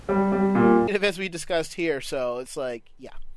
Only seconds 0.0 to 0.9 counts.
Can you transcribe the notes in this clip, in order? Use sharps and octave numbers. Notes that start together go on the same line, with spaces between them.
G3
G3
A#2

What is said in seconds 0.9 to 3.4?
of the events we discussed here. So it's like, yeah.